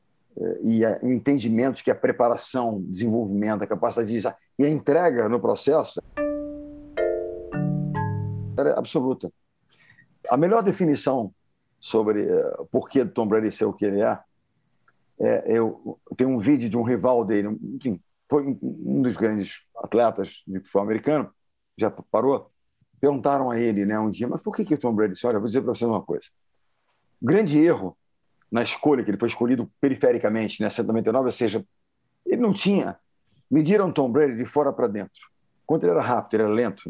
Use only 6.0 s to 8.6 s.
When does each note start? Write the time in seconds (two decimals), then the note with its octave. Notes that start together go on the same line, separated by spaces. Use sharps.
6.17 D4 D5 A6
6.97 F4 A4 A#4 C5 D#5 E5
7.52 D3 F#3 D4
7.95 G#2 A5 G#6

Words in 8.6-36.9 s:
era absoluta. A melhor definição sobre uh, por que Tom Brady ser o que ele é, é eu tenho um vídeo de um rival dele, enfim, foi um dos grandes atletas de futebol americano, já parou, perguntaram a ele né, um dia, mas por que, que o Tom Brady olha, vou dizer para você uma coisa. Grande erro na escolha, que ele foi escolhido perifericamente, né, 199, ou seja, ele não tinha. Mediram Tom Brady de fora para dentro. Quanto ele era rápido, ele era lento.